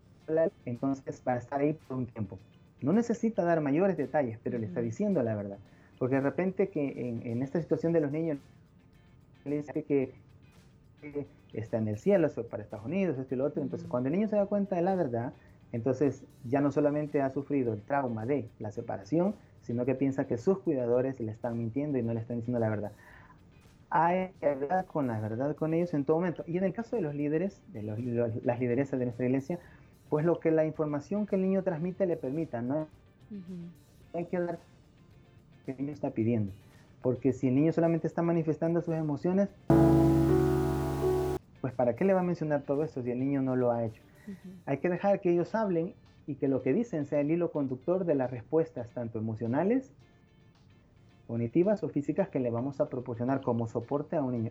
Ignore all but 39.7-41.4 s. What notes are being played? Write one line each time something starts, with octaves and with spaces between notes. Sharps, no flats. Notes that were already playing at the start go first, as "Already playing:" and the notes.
Already playing: D2 C#3 E3 E4
F#4
F#4